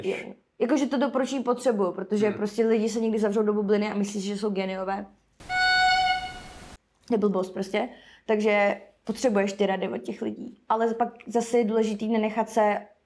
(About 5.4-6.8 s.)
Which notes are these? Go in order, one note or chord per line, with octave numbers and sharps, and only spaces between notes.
F#5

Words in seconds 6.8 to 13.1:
Je blbost prostě. Takže potřebuješ ty rady od těch lidí. Ale pak zase je důležitý nenechat se,